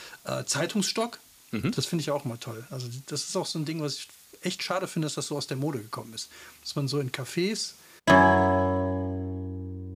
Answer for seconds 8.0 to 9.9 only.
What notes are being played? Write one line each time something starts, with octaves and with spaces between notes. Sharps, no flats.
F#2 E4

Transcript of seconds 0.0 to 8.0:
äh, Zeitungsstock. Mhm. Das finde ich auch mal toll. Also das ist auch so ein Ding, was ich echt schade finde, dass das so aus der Mode gekommen ist. Dass man so in Cafés